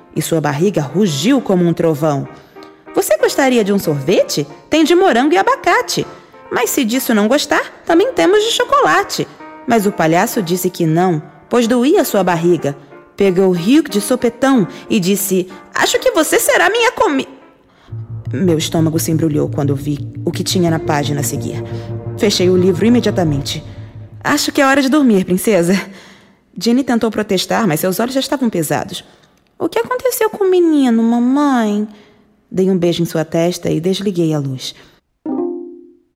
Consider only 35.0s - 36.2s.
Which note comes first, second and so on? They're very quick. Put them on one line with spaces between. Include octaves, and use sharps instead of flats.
D#4 C4 G4 D4 F4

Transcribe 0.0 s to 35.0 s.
E sua barriga rugiu como um trovão. Você gostaria de um sorvete? Tem de morango e abacate. Mas se disso não gostar, também temos de chocolate. Mas o palhaço disse que não, pois doía sua barriga. Pegou Hugh de sopetão e disse: Acho que você será minha comida. Meu estômago se embrulhou quando vi o que tinha na página a seguir. Fechei o livro imediatamente. Acho que é hora de dormir, princesa. Jenny tentou protestar, mas seus olhos já estavam pesados. O que aconteceu com o menino, mamãe? Dei um beijo em sua testa e desliguei a luz.